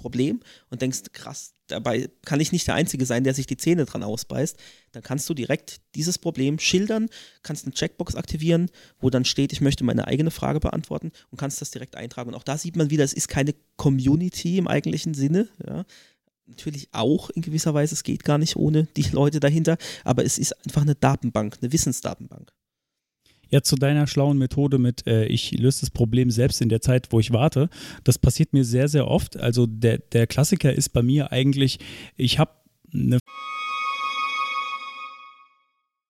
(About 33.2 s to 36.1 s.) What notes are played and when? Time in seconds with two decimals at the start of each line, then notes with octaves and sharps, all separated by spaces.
33.32 C#6 D#6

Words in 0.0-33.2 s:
Problem und denkst, krass, dabei kann ich nicht der Einzige sein, der sich die Zähne dran ausbeißt, dann kannst du direkt dieses Problem schildern, kannst eine Checkbox aktivieren, wo dann steht, ich möchte meine eigene Frage beantworten und kannst das direkt eintragen. Und auch da sieht man wieder, es ist keine Community im eigentlichen Sinne, ja. Natürlich auch in gewisser Weise, es geht gar nicht ohne die Leute dahinter, aber es ist einfach eine Datenbank, eine Wissensdatenbank. Ja, zu deiner schlauen Methode mit, äh, ich löse das Problem selbst in der Zeit, wo ich warte. Das passiert mir sehr, sehr oft. Also der, der Klassiker ist bei mir eigentlich, ich habe eine